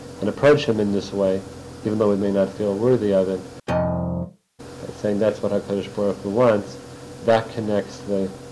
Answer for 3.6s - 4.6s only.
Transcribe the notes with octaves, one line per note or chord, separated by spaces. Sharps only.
C2 F2 D#5